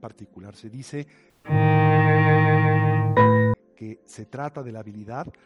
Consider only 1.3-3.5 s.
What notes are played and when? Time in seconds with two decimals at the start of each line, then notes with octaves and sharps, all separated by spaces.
1.49 A2 D3 D#3
3.17 A2 B4 A#6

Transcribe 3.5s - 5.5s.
que se trata de la habilidad